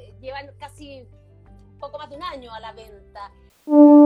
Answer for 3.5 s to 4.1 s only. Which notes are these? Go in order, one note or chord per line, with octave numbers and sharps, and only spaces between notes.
D4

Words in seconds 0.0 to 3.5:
llevan casi poco más de un año a la venta.